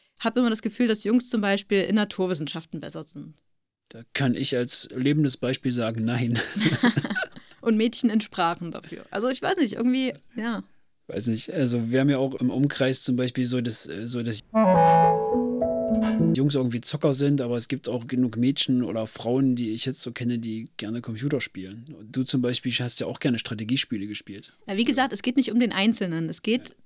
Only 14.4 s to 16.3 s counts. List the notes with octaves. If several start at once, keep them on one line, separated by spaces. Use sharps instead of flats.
A3
F#3
E3 C#5
A4
B3
E5
A3
E3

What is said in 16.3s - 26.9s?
Jungs irgendwie Zocker sind, aber es gibt auch genug Mädchen oder Frauen, die ich jetzt so kenne, die gerne Computer spielen. Du zum Beispiel hast ja auch gerne Strategiespiele gespielt. Ja, wie gesagt, es geht nicht um den Einzelnen, es geht ja.